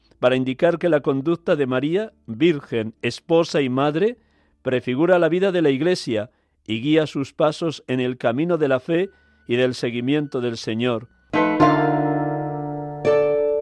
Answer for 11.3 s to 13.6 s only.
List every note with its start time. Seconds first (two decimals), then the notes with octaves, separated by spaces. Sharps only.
11.33 F3 A3 D#4 B4
11.60 D3 D4 F4 A#4 E5 F5
13.05 A4 D5